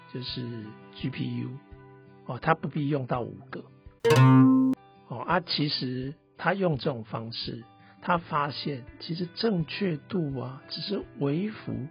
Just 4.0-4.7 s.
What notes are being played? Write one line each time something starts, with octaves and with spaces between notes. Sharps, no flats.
A#3
D#3
C3